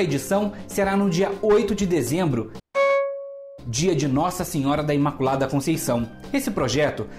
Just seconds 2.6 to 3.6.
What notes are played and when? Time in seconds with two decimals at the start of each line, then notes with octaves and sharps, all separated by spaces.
2.76 C#5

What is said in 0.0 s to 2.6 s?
edição será no dia 8 de dezembro,